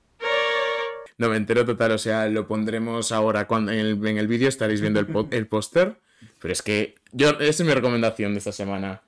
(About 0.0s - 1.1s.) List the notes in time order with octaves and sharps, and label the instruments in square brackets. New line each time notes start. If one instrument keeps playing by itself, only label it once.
[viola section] A#4 C#5 D5